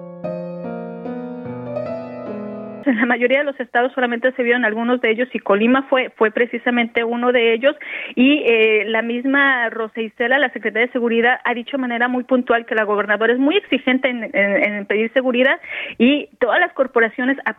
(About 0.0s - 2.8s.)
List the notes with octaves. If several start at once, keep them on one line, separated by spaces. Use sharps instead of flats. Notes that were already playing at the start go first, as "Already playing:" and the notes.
Already playing: F3 C#5
F3 D#5
A#3
B3
B2
D5
D#5
B2 E5
G#3